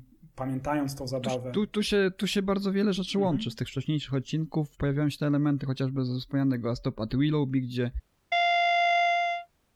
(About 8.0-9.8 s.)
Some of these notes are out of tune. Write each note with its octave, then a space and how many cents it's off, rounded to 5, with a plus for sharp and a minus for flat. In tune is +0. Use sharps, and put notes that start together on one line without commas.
F5 -10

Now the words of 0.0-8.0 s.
pamiętając tą zabawę. Tu, tu, się, tu się bardzo wiele rzeczy mhm. łączy. Z tych wcześniejszych odcinków pojawiają się te elementy chociażby ze wspomnianego Astop at Willowby, gdzie